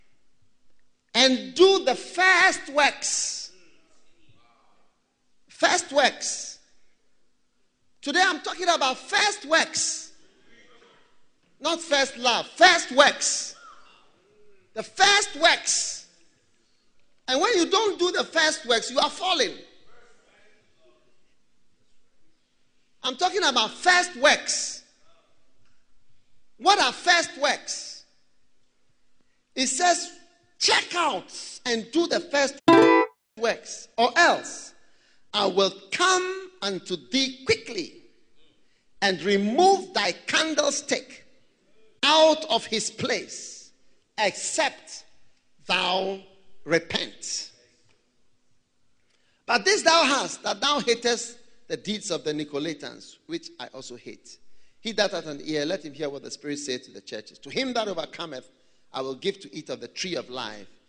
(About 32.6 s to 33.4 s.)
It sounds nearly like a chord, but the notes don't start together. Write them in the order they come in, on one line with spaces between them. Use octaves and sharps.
E4 G4 A4 B4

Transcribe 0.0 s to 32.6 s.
And do the first works. First works. Today I'm talking about first works. Not first love, first works. The first works. And when you don't do the first works, you are falling. I'm talking about first works. What are first works? It says, check out and do the first